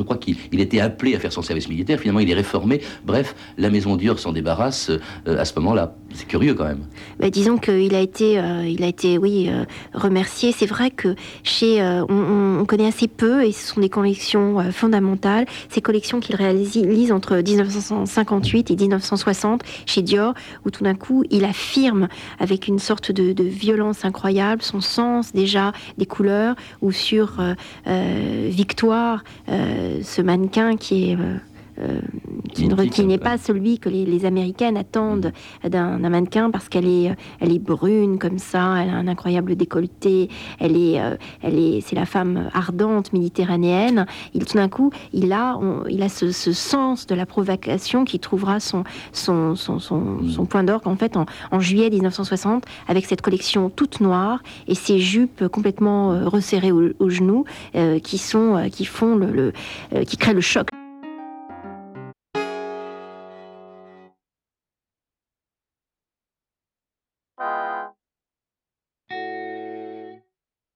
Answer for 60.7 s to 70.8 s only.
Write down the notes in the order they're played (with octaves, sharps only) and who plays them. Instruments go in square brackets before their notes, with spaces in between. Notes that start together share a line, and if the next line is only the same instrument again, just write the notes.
[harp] C#4
D#4
G5
F2
G3
C3
[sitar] F#2 G#4
[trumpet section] G#3 B3 E4 F4 D#5 G5
[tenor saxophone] A2 [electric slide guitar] F#4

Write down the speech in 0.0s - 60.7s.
crois qu'il était appelé à faire son service militaire, finalement il est réformé. Bref, la maison Dior s'en débarrasse à ce moment-là. C'est curieux quand même. Bah, disons qu'il a été, il a été, oui, remercié. C'est vrai que chez, on, on, connaît assez peu et ce sont des collections euh, fondamentales, ces collections qu'il réalise entre 1958 et 1960 chez Dior, où tout d'un coup il affirme avec une sorte de, violence incroyable son sens déjà des couleurs, ou sur euh, euh, Victoire, ce mannequin qui est euh, qui, n'est pas celui que les, Américaines attendent d'un mannequin parce qu'elle est, elle est brune comme ça, elle a un incroyable décolleté, elle est, euh, elle est, c'est la femme ardente méditerranéenne. Il, tout d'un coup, il a, il a ce, sens de la provocation qui trouvera son, son, son, son, mm. point d'orgue en fait en, juillet 1960 avec cette collection toute noire et ces jupes complètement euh, resserrées aux, genoux qui sont, qui font le, le qui créent le choc